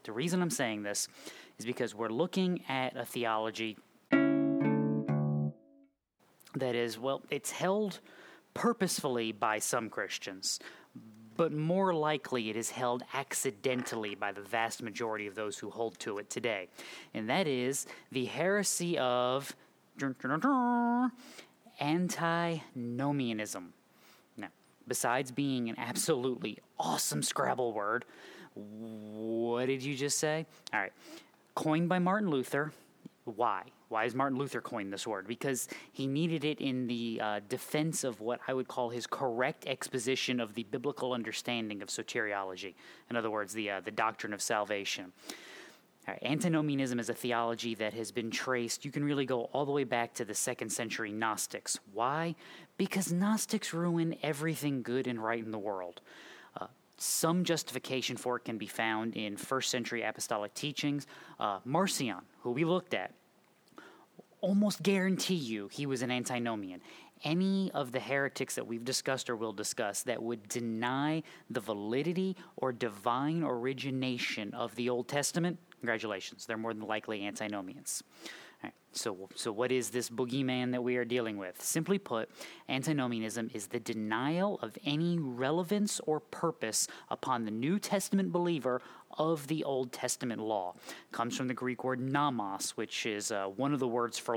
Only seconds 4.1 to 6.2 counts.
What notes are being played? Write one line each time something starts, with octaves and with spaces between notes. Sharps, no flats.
D2 C#4 E4
D3 A3
D2